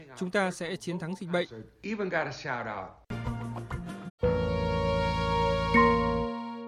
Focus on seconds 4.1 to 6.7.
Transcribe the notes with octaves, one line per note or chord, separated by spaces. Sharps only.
A1 F2 A#4 B4 C#5
A#3 C6 A#6 C#7